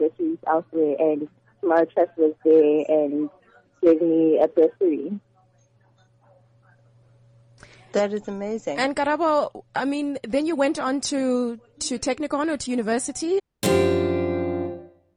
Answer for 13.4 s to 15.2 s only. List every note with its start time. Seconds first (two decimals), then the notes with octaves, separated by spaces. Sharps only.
13.63 F#2 F3 D4 G4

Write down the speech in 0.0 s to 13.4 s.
bursaries elsewhere. And Tomorrow Trust was there and gave me a bursary. That is amazing. And Karabo, I mean, then you went on to to Technikon or to university.